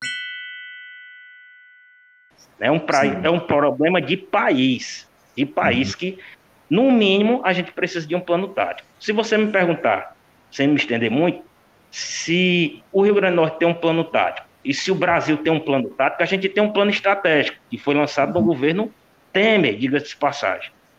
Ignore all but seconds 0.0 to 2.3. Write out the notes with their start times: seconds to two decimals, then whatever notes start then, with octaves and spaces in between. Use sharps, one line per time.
0.02 F#6 B6 C#7 E7 F#7 G7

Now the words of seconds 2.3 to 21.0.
É um, pra, é um problema de país, de país uhum. que, no mínimo, a gente precisa de um plano tático. Se você me perguntar, sem me estender muito, se o Rio Grande do Norte tem um plano tático e se o Brasil tem um plano tático, a gente tem um plano estratégico que foi lançado no governo Temer, diga-se de passagem.